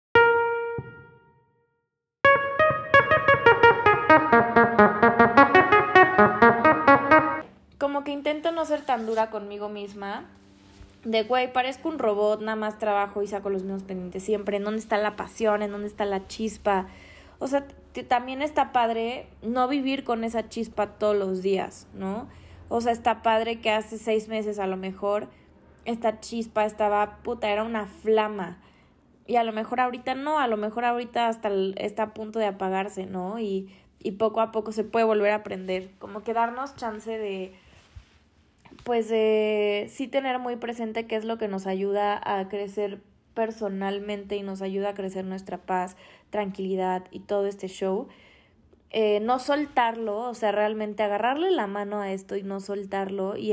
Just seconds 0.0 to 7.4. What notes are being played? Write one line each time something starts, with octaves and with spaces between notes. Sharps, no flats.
A#4
C#5
D#5
C#5
D#5
C#5
A#4
A#4
G#4
D#4
A#3
A#3
G#3
A#3
A#3
C#4
F#4
G#4
F#4
G#3
A#3
D#4
C#4
D#4